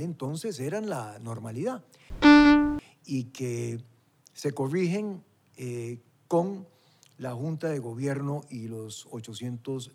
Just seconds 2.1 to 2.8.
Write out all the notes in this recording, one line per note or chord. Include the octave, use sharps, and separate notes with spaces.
D4